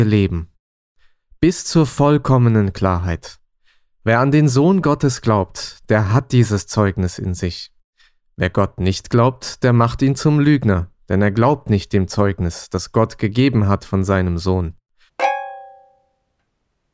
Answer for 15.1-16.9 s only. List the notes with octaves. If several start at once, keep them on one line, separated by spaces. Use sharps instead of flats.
C5 C#5 G5 G#5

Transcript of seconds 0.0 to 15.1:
Leben bis zur vollkommenen Klarheit. Wer an den Sohn Gottes glaubt, der hat dieses Zeugnis in sich. Wer Gott nicht glaubt, der macht ihn zum Lügner, denn er glaubt nicht dem Zeugnis, das Gott gegeben hat von seinem Sohn.